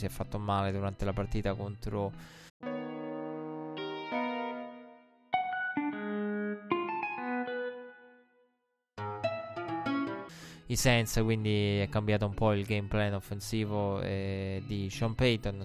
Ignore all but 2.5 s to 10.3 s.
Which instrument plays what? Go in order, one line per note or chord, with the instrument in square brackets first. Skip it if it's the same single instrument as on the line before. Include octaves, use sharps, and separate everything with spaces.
[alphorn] D#3 [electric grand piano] B3 C#5
[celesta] G4 [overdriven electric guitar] A#4
[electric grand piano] B3 F5 [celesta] D#5 B5 C#7
[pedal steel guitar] F#5
F#6
D4
G#3
F4
A5
G#5
B3
B4
[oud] G#2
E5
F3
E3
C#4
G3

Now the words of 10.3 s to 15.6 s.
i Saints, quindi è cambiato un po' il game plan offensivo eh, di Sean Payton.